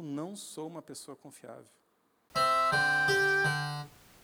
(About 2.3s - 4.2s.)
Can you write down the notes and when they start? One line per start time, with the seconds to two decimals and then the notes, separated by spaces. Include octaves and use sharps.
2.36 C4 E5
2.72 D3 G5
3.08 G4
3.45 D3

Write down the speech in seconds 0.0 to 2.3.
não sou uma pessoa confiável.